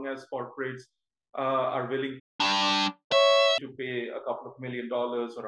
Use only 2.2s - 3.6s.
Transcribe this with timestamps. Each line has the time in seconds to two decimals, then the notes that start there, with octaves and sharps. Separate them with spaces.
2.40 G3 D4
3.12 C#5 E5